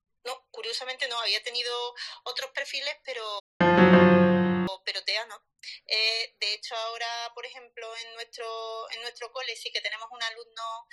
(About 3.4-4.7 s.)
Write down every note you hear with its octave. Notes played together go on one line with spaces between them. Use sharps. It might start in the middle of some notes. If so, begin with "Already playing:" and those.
F3
F#3
F3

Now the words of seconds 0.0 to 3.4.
no, curiosamente no. Había tenido otros perfiles, pero,